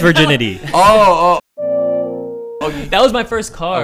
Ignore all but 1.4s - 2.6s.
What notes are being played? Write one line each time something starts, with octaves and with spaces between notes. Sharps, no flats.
A#2 F3 C4 D5
A#4